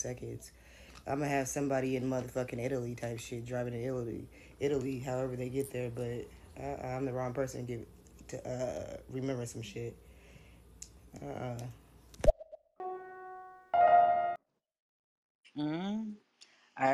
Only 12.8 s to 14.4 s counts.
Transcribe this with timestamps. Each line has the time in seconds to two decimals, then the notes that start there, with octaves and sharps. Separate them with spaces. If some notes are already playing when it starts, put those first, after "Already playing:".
Already playing: F#4
13.74 F5
13.81 D#5
13.88 F5